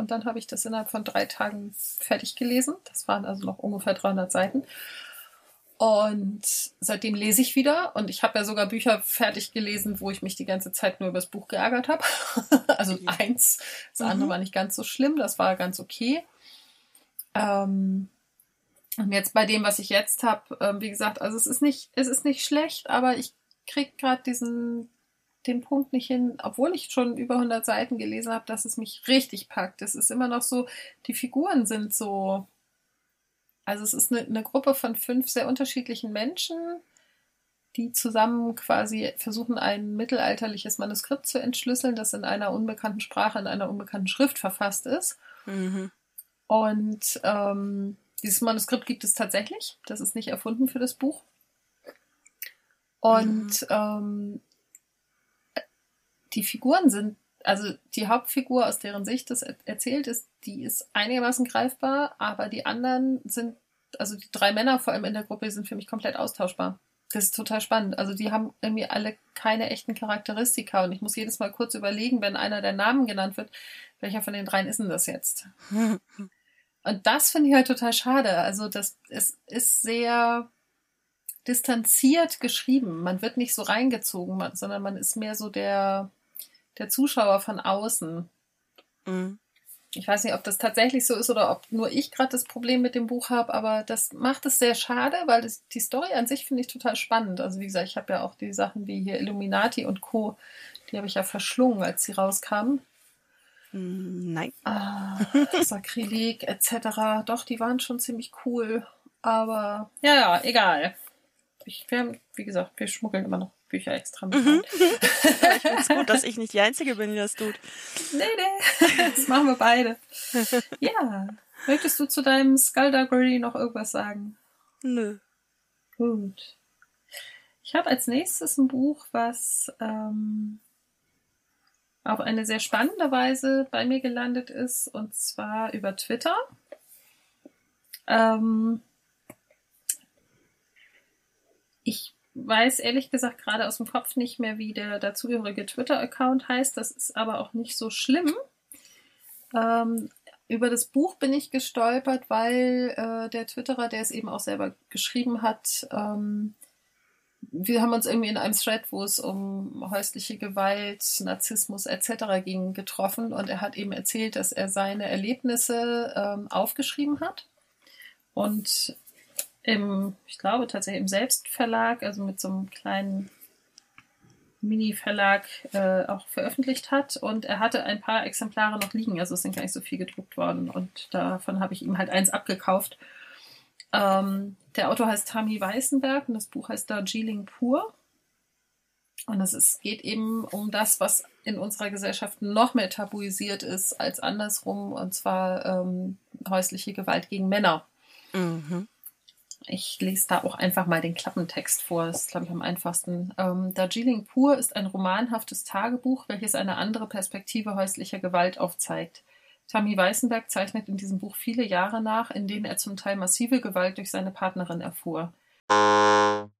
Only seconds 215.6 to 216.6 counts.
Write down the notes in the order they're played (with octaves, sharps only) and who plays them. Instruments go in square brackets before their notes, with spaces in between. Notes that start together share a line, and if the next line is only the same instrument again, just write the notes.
[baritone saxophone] G#2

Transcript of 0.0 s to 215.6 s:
Und dann habe ich das innerhalb von drei Tagen fertig gelesen. Das waren also noch ungefähr 300 Seiten. Und seitdem lese ich wieder. Und ich habe ja sogar Bücher fertig gelesen, wo ich mich die ganze Zeit nur über das Buch geärgert habe. also mhm. eins. Das andere mhm. war nicht ganz so schlimm. Das war ganz okay. Ähm, und jetzt bei dem, was ich jetzt habe, ähm, wie gesagt, also es ist nicht, es ist nicht schlecht, aber ich krieg gerade diesen den Punkt nicht hin, obwohl ich schon über 100 Seiten gelesen habe, dass es mich richtig packt. Es ist immer noch so, die Figuren sind so, also es ist eine, eine Gruppe von fünf sehr unterschiedlichen Menschen, die zusammen quasi versuchen, ein mittelalterliches Manuskript zu entschlüsseln, das in einer unbekannten Sprache, in einer unbekannten Schrift verfasst ist. Mhm. Und ähm, dieses Manuskript gibt es tatsächlich. Das ist nicht erfunden für das Buch. Und mhm. ähm, die Figuren sind, also die Hauptfigur, aus deren Sicht das erzählt ist, die ist einigermaßen greifbar, aber die anderen sind, also die drei Männer vor allem in der Gruppe sind für mich komplett austauschbar. Das ist total spannend. Also die haben irgendwie alle keine echten Charakteristika und ich muss jedes Mal kurz überlegen, wenn einer der Namen genannt wird, welcher von den dreien ist denn das jetzt? und das finde ich halt total schade. Also das es ist sehr distanziert geschrieben. Man wird nicht so reingezogen, sondern man ist mehr so der, der Zuschauer von außen. Mhm. Ich weiß nicht, ob das tatsächlich so ist oder ob nur ich gerade das Problem mit dem Buch habe, aber das macht es sehr schade, weil das, die Story an sich finde ich total spannend. Also wie gesagt, ich habe ja auch die Sachen wie hier Illuminati und Co., die habe ich ja verschlungen, als sie rauskamen. Nein. Ah, Sakrileg etc. Doch, die waren schon ziemlich cool. Aber ja, ja, egal ich, wir haben, wie gesagt, wir schmuggeln immer noch Bücher extra mit mhm. ich finde es gut, dass ich nicht die Einzige bin, die das tut. Nee, nee, das machen wir beide. Ja, möchtest du zu deinem Skullduggery noch irgendwas sagen? Nö. Gut. Ich habe als nächstes ein Buch, was ähm, auf eine sehr spannende Weise bei mir gelandet ist, und zwar über Twitter. Ähm, ich weiß ehrlich gesagt gerade aus dem Kopf nicht mehr, wie der dazugehörige Twitter-Account heißt. Das ist aber auch nicht so schlimm. Ähm, über das Buch bin ich gestolpert, weil äh, der Twitterer, der es eben auch selber geschrieben hat, ähm, wir haben uns irgendwie in einem Thread, wo es um häusliche Gewalt, Narzissmus etc. ging, getroffen und er hat eben erzählt, dass er seine Erlebnisse ähm, aufgeschrieben hat und im, ich glaube tatsächlich im Selbstverlag, also mit so einem kleinen Mini-Verlag äh, auch veröffentlicht hat. Und er hatte ein paar Exemplare noch liegen, also es sind gar nicht so viel gedruckt worden. Und davon habe ich ihm halt eins abgekauft. Ähm, der Autor heißt Tami Weißenberg und das Buch heißt Darjeeling Pur. Und es ist, geht eben um das, was in unserer Gesellschaft noch mehr tabuisiert ist als andersrum, und zwar ähm, häusliche Gewalt gegen Männer. Mhm. Ich lese da auch einfach mal den Klappentext vor. Das ist, glaube ich, am einfachsten. Ähm, Darjeeling Pur ist ein romanhaftes Tagebuch, welches eine andere Perspektive häuslicher Gewalt aufzeigt. Tammy Weißenberg zeichnet in diesem Buch viele Jahre nach, in denen er zum Teil massive Gewalt durch seine Partnerin erfuhr.